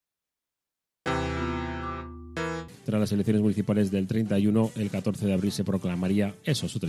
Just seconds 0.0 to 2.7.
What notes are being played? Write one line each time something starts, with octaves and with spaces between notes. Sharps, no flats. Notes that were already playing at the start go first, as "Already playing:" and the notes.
D#2 C3 E3
B3 F4
D6
E3 A#4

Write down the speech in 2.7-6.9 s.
Tras las elecciones municipales del 31, el 14 de abril se proclamaría, eso es otra